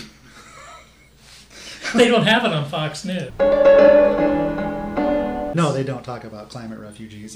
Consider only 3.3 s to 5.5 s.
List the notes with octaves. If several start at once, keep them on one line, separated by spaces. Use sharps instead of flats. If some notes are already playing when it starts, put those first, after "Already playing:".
G#3 D4 C#5
D5
A4 C#5
G#3 D4 B4 D5
E3 G#3 D4
E3 G#3
G#3 B3 D4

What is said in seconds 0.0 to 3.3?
They don't have it on Fox News.